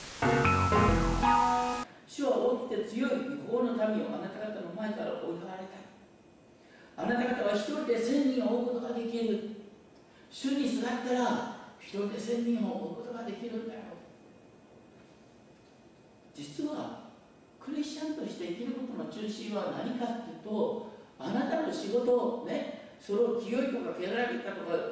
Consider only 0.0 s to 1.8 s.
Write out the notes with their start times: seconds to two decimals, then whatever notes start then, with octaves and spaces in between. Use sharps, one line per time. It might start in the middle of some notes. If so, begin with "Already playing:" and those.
0.22 C#2 B2 A#3
0.45 F#2 E6 D#7
0.72 F2 A#2 G#3
0.88 F1 E3
1.23 B3 G#5 A#5 D#6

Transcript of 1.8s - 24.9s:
主は大きくて強い違法の民をあなた方の前から追い払われた。あなた方は一人で千人を追うことができる主にすがったら一人で千人を追うことができるんだよ。実はクリスチャンとして生きることの中心は何かっていうとあなたの仕事をねそれを清いとか汚られたとか